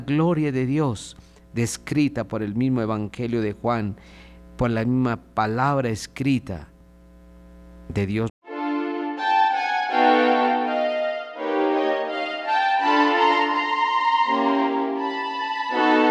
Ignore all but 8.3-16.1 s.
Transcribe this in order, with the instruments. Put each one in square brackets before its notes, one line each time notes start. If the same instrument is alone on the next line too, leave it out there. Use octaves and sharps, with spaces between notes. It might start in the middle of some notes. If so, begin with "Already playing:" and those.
[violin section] D4 F4 A4
G5 A5
F#5 G#5
B3 D#4 F#4 A4 F5 G5
D#5 F5
A#3 D#4 G4 B4 C#5
C#5 D#5
D#5 F5
G5 A5
D4 F4 A4 A5 B5
A#5 C6
A#5 C6
A#3 C#4 E4 G4
A5 B5
B3 D#4 F#4 A4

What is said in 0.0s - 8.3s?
gloria de Dios descrita por el mismo Evangelio de Juan, por la misma palabra escrita de Dios